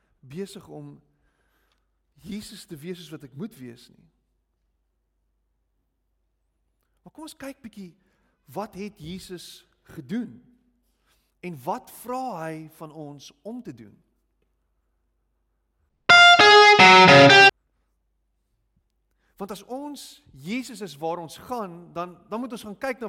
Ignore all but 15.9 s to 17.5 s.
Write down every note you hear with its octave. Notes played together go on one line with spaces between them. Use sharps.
F5
G#4
F#3
C#3
G4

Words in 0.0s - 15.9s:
besig om Jesus te wees soos wat ek moet wees nie. Maar kom ons kyk bietjie wat het Jesus gedoen? En wat vra hy van ons om te doen?